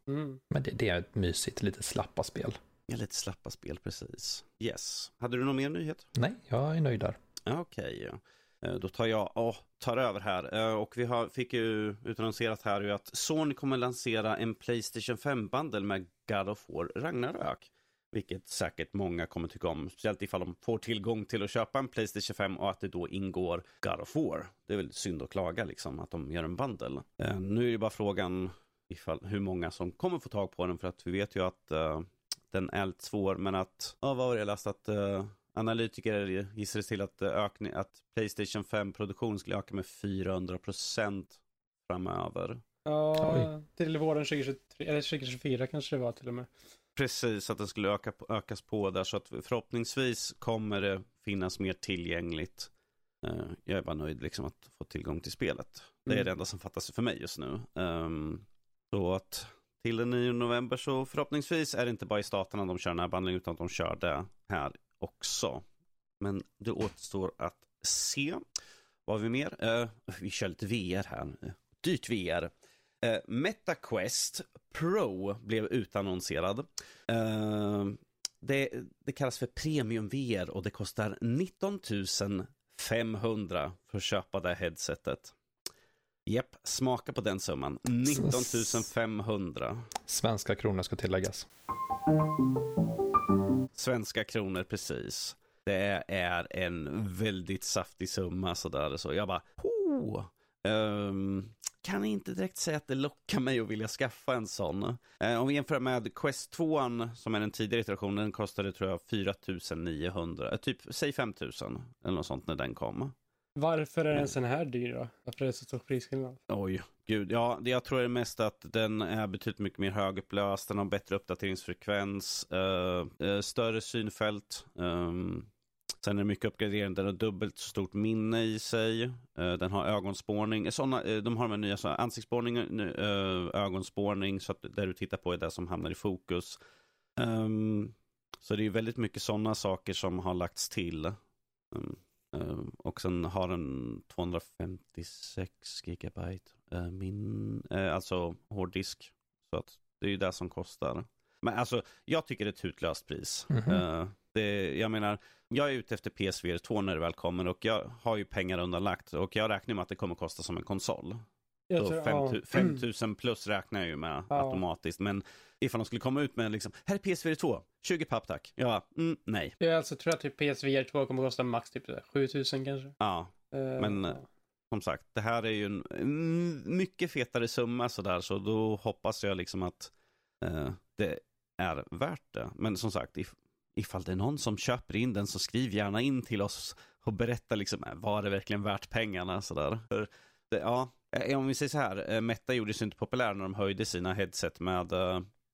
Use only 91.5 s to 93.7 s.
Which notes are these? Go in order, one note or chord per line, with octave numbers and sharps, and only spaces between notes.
C6
G5
D#3
C6
C3
A4
A1
G4
D6
G2
C3